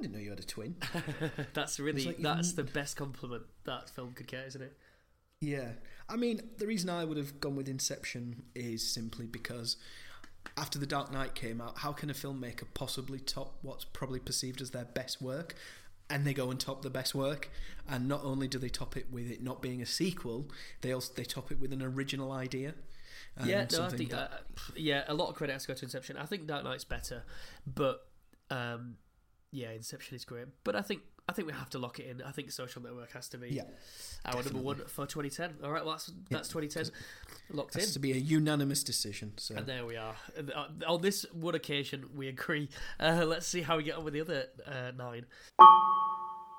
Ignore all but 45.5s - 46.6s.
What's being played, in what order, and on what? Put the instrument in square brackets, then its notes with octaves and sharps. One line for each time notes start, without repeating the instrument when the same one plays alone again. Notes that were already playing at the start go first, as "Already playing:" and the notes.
[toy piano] A5 C#6 D#6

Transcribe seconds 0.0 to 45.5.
I didn't know you had a twin." That's really like that's the best compliment that film could get, isn't it? Yeah. I mean, the reason I would have gone with Inception is simply because after The Dark Knight came out, how can a filmmaker possibly top what's probably perceived as their best work? And they go and top the best work, and not only do they top it with it not being a sequel, they also they top it with an original idea. Um, yeah, no, I think that- uh, yeah, a lot of credit has to go to Inception. I think Dark Knight's better, but um, yeah, Inception is great. But I think I think we have to lock it in. I think Social Network has to be yeah, our number one for 2010. All right, well that's that's 2010 locked in. has to be a unanimous decision. So And there we are. Uh, On this one occasion, we agree. Uh, let's see how we get on with the other uh, nine.